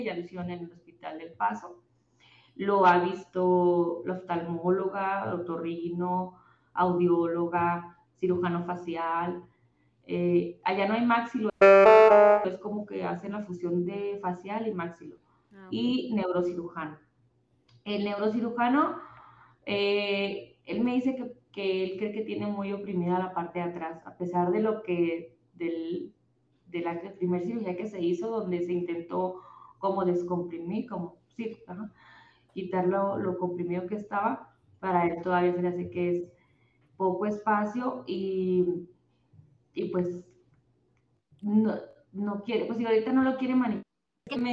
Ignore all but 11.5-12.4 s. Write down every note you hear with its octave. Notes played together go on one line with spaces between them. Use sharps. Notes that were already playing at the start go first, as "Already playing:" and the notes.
G3
A3
G#3